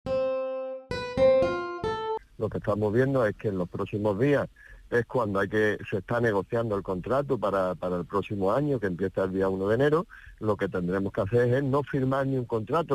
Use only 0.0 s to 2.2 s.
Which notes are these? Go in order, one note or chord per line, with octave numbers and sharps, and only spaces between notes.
C4
B4
C4
F4
A4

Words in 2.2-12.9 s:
lo que estamos viendo es que en los próximos días es cuando hay que se está negociando el contrato para, para el próximo año, que empieza el día 1 de enero, lo que tendremos que hacer es no firmar ni un contrato.